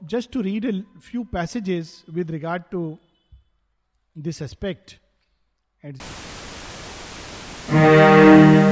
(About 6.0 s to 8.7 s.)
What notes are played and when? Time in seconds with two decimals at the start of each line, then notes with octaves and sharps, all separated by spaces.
7.73 D#3 G3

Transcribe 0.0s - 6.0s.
just to read a few passages with regard to this aspect, it's